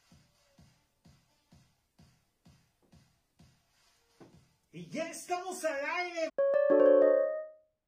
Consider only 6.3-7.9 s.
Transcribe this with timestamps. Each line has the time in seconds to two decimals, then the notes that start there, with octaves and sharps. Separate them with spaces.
6.38 C#5
6.54 D5
6.70 D4 F#4 A4 C#5
6.80 C5
6.86 C#5
7.02 D#5